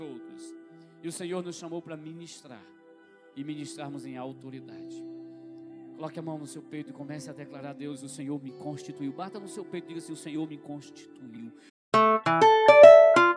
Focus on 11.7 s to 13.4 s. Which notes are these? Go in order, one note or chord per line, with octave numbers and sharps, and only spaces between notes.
A3
E3
A4
D5
E5
F4